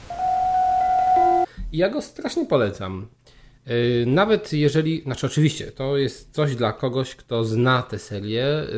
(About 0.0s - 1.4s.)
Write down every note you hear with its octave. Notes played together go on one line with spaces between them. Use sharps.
F5
F#5
F5
F#5
F5
F#5
F5
F#5
F5
F#5
F5
F#5
F4 F5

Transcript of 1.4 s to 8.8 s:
i ja go strasznie polecam. Y, Nawet jeżeli, znaczy oczywiście, to jest coś dla kogoś, kto zna tę serię,